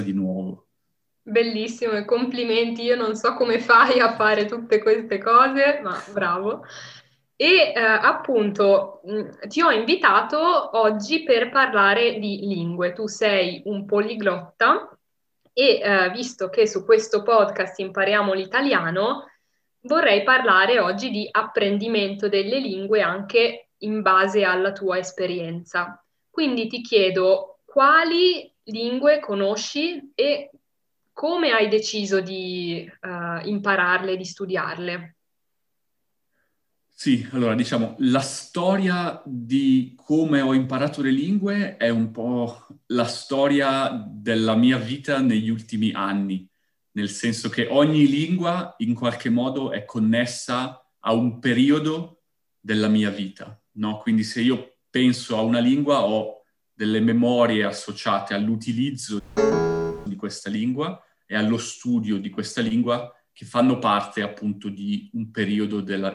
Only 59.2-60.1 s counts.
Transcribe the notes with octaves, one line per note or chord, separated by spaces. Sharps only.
C#3 A3
E2